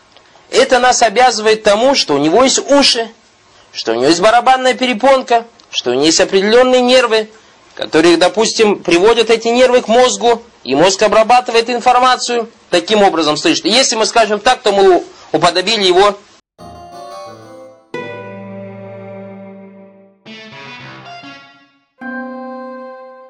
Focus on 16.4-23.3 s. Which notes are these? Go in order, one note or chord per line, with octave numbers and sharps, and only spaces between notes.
A1 E2 F4 D#5
F4
C#4 F4 F#4 D5 A5
D5 E5 G5 G#5 C#6 D#6
A2 B4
C4 E4
A2 G3 B4
A3
C#3
B3
C2
F5
C#4
B3 C#4 C5 G5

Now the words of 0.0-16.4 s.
это нас обязывает тому, что у него есть уши, что у него есть барабанная перепонка, что у него есть определенные нервы, которые, допустим, приводят эти нервы к мозгу, и мозг обрабатывает информацию, таким образом слышит. Если мы скажем так, то мы уподобили его